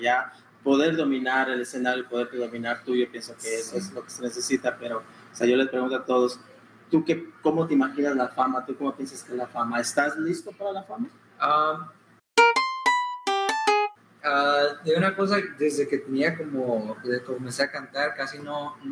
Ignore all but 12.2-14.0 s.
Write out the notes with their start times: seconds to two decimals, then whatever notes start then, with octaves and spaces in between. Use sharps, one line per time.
12.38 A#4
12.56 C6
12.86 B5
13.27 G4
13.49 A5
13.67 G#4